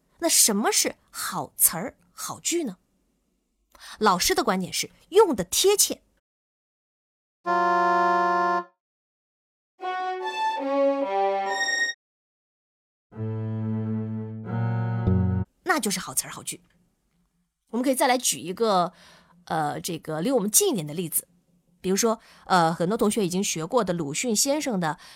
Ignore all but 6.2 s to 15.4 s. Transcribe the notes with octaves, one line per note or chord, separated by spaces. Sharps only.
F#3 F4
F#4
A5
C#4
G3
A#6
A2 A3
A#2 F#3
F#2